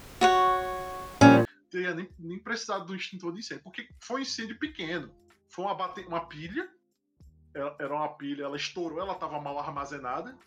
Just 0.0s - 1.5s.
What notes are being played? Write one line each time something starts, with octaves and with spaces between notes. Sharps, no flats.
F#4 C#5 F#5
A#2 F3 G3 C#4